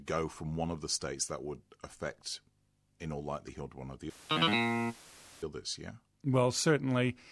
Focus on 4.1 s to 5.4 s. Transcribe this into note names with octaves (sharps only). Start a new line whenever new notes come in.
D#3
E2
E3
G#2
A#2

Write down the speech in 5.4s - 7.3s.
others. Yeah. Well, certainly,